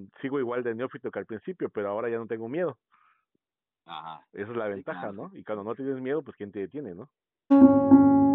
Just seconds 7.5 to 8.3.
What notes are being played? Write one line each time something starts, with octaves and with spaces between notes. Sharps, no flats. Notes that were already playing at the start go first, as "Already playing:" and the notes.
Already playing: C#4
C#4
C#4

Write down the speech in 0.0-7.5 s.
sigo igual de neófito que al principio, pero ahora ya no tengo miedo. Ajá. Esa es la ventaja, ¿no? Y cuando no tienes miedo, pues ¿quién te detiene, no?